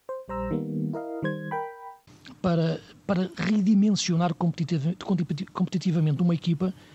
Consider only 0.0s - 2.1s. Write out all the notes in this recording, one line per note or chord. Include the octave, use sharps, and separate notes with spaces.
C5
A#1 G3 C5 A#5 E6
D#3 G3 A#3 B3
E4 A#4 D#5 F5
D#3 G3 C5 G#6
A#4 G5 B5